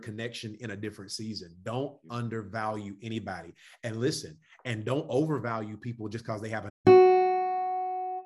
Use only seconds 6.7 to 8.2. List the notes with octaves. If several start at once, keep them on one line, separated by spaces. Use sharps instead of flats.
F#4